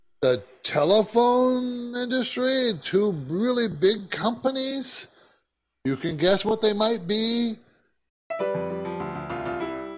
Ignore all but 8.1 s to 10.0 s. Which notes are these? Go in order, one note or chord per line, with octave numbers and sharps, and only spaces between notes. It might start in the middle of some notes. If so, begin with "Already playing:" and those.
E5
G3 B4 D5
F2
G3
F3
D2
D2
C2 F4
C2 F4
G3 E4